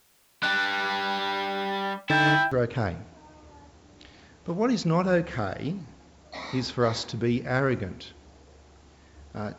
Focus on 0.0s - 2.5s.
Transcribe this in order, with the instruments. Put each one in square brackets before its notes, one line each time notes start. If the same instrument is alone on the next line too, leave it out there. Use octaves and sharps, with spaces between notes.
[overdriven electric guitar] G3 D4 [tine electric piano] F#6
[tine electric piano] D3 D#4 A6 [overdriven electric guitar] E4 [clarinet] G5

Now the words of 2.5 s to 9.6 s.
are okay. But what is not okay is for us to be arrogant, uh,